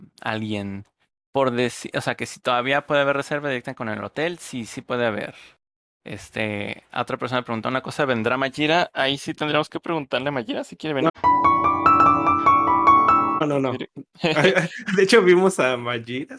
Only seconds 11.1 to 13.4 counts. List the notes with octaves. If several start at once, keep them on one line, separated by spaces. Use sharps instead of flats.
B5
C#6
D6
E6
E6
D6
D6
C#6
B5
C#6
E6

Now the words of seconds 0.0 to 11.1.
alguien, por decir, o sea, que si todavía puede haber reserva directa con el hotel, sí, sí puede haber. Este, a otra persona preguntó una cosa, ¿vendrá Mayira? Ahí sí tendríamos que preguntarle a Mayira si quiere venir.